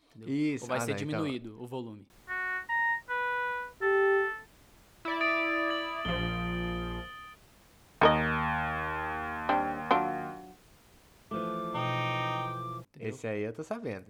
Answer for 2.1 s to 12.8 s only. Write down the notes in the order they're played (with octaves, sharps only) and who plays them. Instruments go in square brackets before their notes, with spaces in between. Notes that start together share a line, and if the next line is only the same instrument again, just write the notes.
[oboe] F#4
A#5
B4
[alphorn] G4 [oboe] A4
[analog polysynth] E4 D5
[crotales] D#6 A6 D7
A6 F#7
[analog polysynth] A#1 F3 [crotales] G7
[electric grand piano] D#2 [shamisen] D#4 A#4 D#5
[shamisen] G3 C4 D4
F#3 D4 F4
[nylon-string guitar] E3 F3 A3 [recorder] D6
[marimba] B2 [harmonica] D#4 G5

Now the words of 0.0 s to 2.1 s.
Entendeu? Isso. Ou vai ah, ser não, diminuído então, o volume.